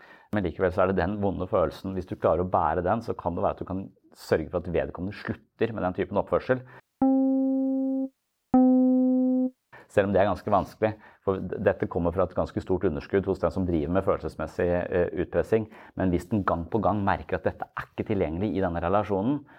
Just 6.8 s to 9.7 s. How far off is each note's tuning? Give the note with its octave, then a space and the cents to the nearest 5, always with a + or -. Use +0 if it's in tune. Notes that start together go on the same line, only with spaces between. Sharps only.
C4 +30
C4 -40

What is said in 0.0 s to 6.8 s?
Men likevel så er det den vonde følelsen. Hvis du klarer å bære den, så kan det være at du kan sørge for at vedkommende slutter med den typen oppførsel.